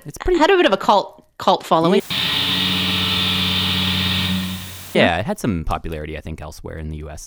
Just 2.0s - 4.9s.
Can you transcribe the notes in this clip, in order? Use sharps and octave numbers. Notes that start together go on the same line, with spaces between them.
F#2 D3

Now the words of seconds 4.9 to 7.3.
yeah, it had some popularity, I think, elsewhere in the U.S.